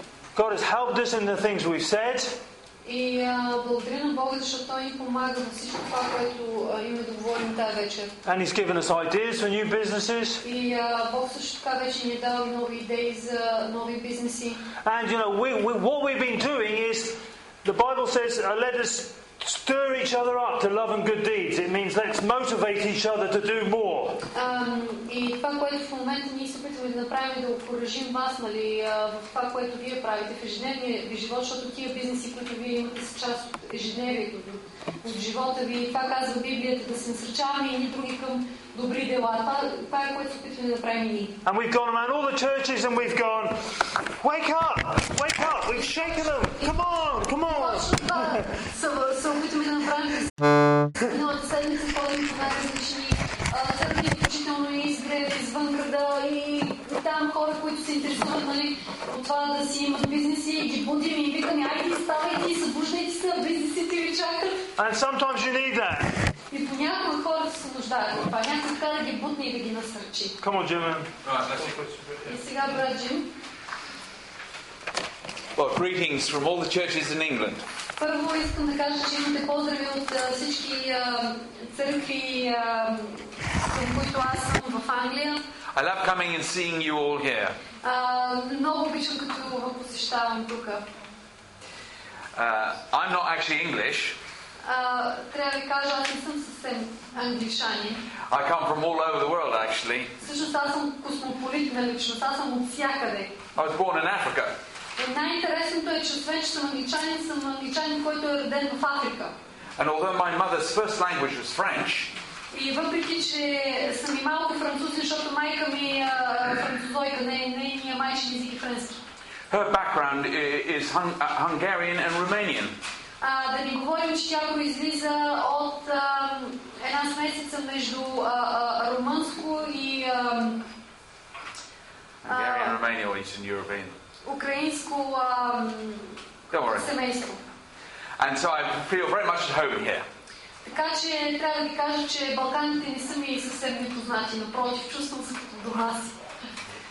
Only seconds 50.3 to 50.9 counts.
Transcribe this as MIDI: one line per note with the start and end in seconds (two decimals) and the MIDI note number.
50.41 50.83 50